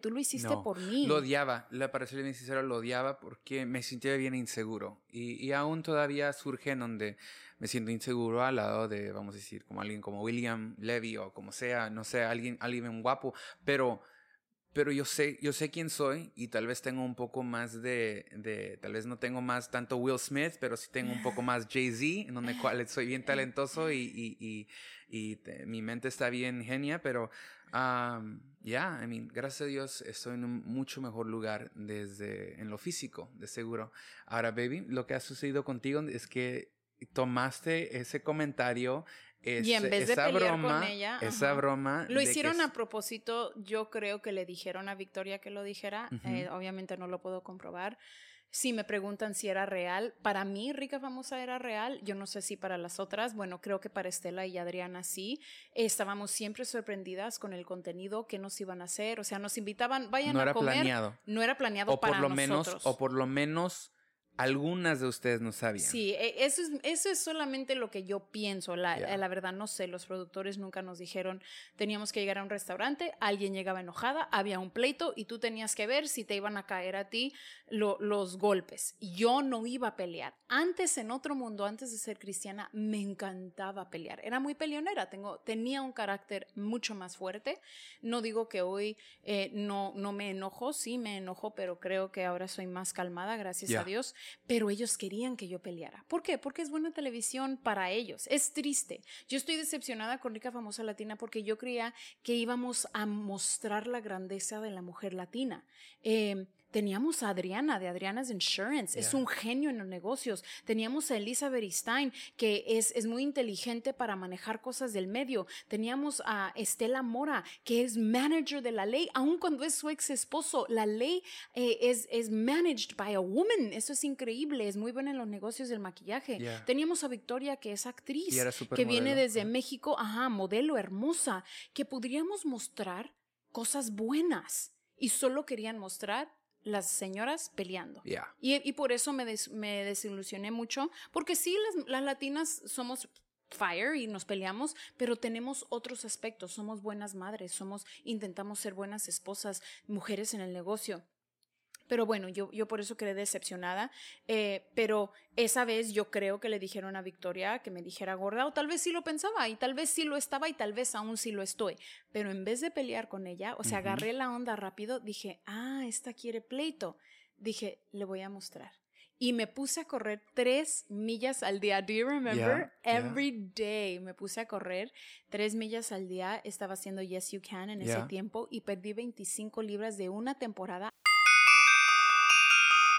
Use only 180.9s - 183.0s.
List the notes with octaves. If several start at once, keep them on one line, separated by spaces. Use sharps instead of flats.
D#6 C7
F#6 C#7 D#7
D6 D7 E7
G6
D#6
F#6
D6 D#7 F7
F6 D#7 F7
D#6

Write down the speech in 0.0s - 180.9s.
Tú lo hiciste por mí. Lo odiaba. Para ser bien sincero, lo odiaba porque me sentía bien inseguro. Y, y, aún todavía surge en donde me siento inseguro al lado de, vamos a decir, como alguien como William Levy o como sea, no sé, alguien, alguien guapo. Pero pero yo sé, yo sé quién soy y tal vez tengo un poco más de, de, tal vez no tengo más tanto Will Smith, pero sí tengo un poco más Jay-Z, en donde cual soy bien talentoso y, y, y, y mi mente está bien genia, pero ya, I mean, gracias a Dios estoy en un mucho mejor lugar desde en lo físico, de seguro. Ahora, baby, lo que ha sucedido contigo es que tomaste ese comentario y en vez de pelear con ella, esa broma. Lo hicieron a propósito. Yo creo que le dijeron a Victoria que lo dijera. Eh, obviamente no lo puedo comprobar. Si me preguntan si era real, para mí Rica Famosa era real. Yo no sé si para las otras. Bueno, creo que para Estela y Adriana sí. Estábamos siempre sorprendidas con el contenido que nos iban a hacer. O sea, nos invitaban, vayan no a era comer. Planeado. No era planeado o para por lo Menos, o por lo menos algunas de ustedes no sabían. Sí, e, eso es, eso es solamente lo que yo pienso. La, la, verdad, no sé, los productores nunca nos dijeron, teníamos que llegar a un restaurante, alguien llegaba enojada, había un pleito y tú tenías que ver si te iban a caer a ti los golpes. Yo no iba a pelear. Antes, en otro mundo, antes de ser cristiana, me encantaba pelear. Era muy peleonera, tengo, tenía un carácter mucho más fuerte. No digo que hoy eh, no, no me enojo, sí me enojo, pero creo que ahora soy más calmada, gracias a Dios pero ellos querían que yo peleara. ¿Por qué? Porque es buena televisión para ellos. Es triste. Yo estoy decepcionada con Rica Famosa Latina porque yo creía que íbamos a mostrar la grandeza de la mujer latina. Eh, Teníamos a Adriana de Adriana's Insurance, es un genio en los negocios. Teníamos a Elizabeth Stein, que es, es muy inteligente para manejar cosas del medio. Teníamos a Estela Mora, que es manager de la ley, aun cuando es su ex esposo. La ley eh, es, es managed by a woman. Eso es increíble, es muy buena en los negocios del maquillaje. Yeah. Teníamos a Victoria, que es actriz, que viene desde. México, ajá, modelo hermosa, que podríamos mostrar cosas buenas y solo querían mostrar las señoras peleando. Yeah. Y, y por eso me, des- me desilusioné mucho, porque sí, las, las latinas somos fire y nos peleamos, pero tenemos otros aspectos, somos buenas madres, somos, intentamos ser buenas esposas, mujeres en el negocio. Pero bueno, yo, yo por eso quedé decepcionada. eh, pero esa vez yo creo que le dijeron a Victoria que me dijera gorda, o tal vez sí lo pensaba, y tal vez sí lo estaba, y tal vez aún sí lo estoy. Pero en vez de pelear con ella, o sea, agarré la onda rápido, dije, ah, esta quiere pleito. Dije, le voy a mostrar. Y me puse a correr tres millas al día. Do you remember? Yeah, yeah. Every day me puse a correr tres millas al día. Estaba haciendo Yes You Can en ese tiempo y perdí 25 libras de una temporada